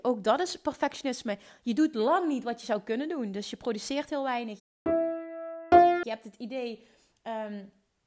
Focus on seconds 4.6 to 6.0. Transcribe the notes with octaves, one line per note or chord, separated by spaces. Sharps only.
E4
F4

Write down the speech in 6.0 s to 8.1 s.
Je hebt het idee um,